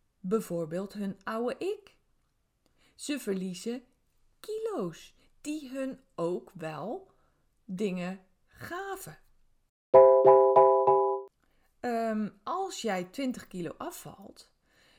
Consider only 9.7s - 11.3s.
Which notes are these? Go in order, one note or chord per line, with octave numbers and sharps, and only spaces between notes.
G4 C5 E5 G#5 B5
G4 C5 E5 G#5 B5
G4 C5 E5 G#5 B5
G4 C5 E5 G#5 B5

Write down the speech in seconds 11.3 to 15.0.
Um, als jij 20 kilo afvalt,